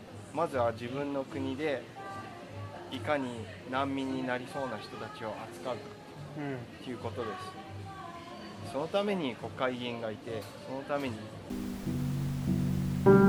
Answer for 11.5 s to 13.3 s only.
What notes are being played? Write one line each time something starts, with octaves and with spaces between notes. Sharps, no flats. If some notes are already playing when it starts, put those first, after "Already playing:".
Already playing: G3 B3 D#4 G4
F2 C#3 F#3 B3 E4
F2 C#3 F#3 B3 E4
D3 F#3 G3 A3 C4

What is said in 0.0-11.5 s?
まずは自分の国でいかに難民になりそうな人たちを扱うかうん。ということです。そのために国会議員がいてそのために